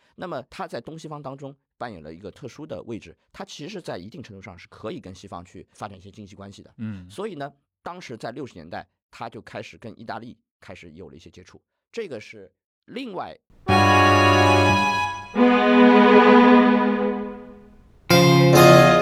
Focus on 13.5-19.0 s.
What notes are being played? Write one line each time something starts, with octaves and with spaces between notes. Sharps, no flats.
G2 G#3 F4 F#4 C#5 G#5 B5
G#3 B3
C#3 F3 C5 F5
E2 F4 G#4 D#5 D#6